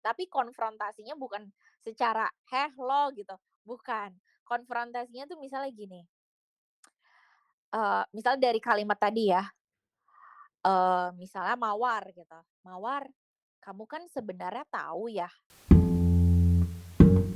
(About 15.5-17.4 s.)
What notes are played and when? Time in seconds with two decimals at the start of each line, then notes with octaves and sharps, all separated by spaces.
15.71 F2
17.00 F#2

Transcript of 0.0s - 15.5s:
Tapi konfrontasinya bukan secara heh lo gitu. Bukan. Konfrontasinya tuh misalnya gini. Uh, misalnya dari kalimat tadi ya. Uh, misalnya mawar gitu. Mawar, kamu kan sebenarnya tahu ya